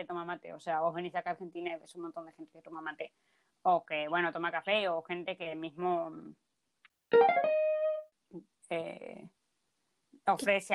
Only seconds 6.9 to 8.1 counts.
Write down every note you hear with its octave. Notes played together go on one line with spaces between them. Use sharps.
A#4
G5
F5
C#5
D#5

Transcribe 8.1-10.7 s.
eh, ofrece